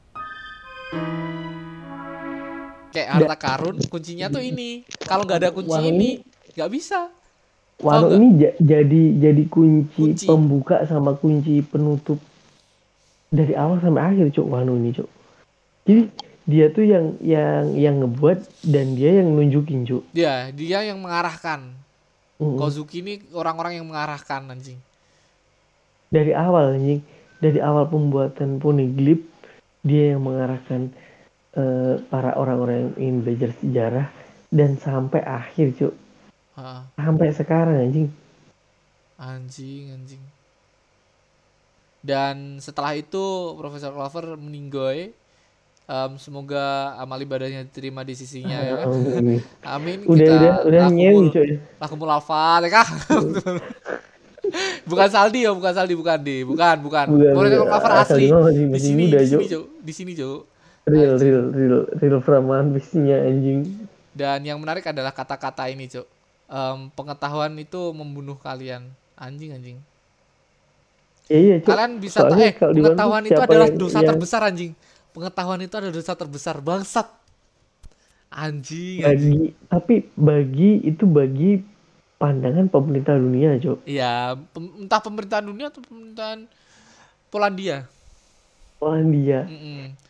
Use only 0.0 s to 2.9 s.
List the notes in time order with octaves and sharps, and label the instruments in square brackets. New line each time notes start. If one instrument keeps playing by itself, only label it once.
[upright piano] D#6 [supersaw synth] G6 A6
[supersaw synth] C5 G6 D#7
[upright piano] E3 D#4 [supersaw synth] B5
[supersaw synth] C#4 E4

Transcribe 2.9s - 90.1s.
kayak harta karun kuncinya tuh ini kalau nggak ada kunci ini nggak bisa Wano ini ja- jadi jadi kunci, Kunci. pembuka sama kunci penutup dari awal sampai akhir, Cuk. Wano ini, Cuk. Jadi dia tuh yang yang yang ngebuat dan dia yang nunjukin, Cuk. dia dia yang mengarahkan Mm-mm. Kozuki ini orang-orang yang mengarahkan anjing dari awal anjing dari awal pembuatan poneglyph dia yang mengarahkan eh, para orang-orang yang ingin belajar sejarah dan sampai akhir cuk Ah, sampai sekarang anjing. Anjing anjing. Dan setelah itu Profesor Clover meninggoy. Em, semoga amal ibadahnya diterima di sisinya ya kan? Amin. amin. Udah kita udah udah nyewi cuy. lakumul al-fatihah bukan Saldi ya bukan Saldi bukan di bukan bukan. Profesor. Clover asli. di sini di sini Jo di sini Jo real real real real bisnya anjing. Dan yang menarik adalah kata-kata ini, Cuk. Em, pengetahuan itu membunuh kalian. Anjing, anjing. ya iya cuk Kalian bisa ta- Soalnya eh pengetahuan itu adalah yang- dosa yang- terbesar anjing. Pengetahuan itu adalah dosa terbesar bangsat. Anjing, anjing. bagi tapi bagi itu bagi pandangan pemerintah dunia cuk Iya, pem- entah pemerintahan dunia atau pemerintahan Polandia. Polandia Mm-mm.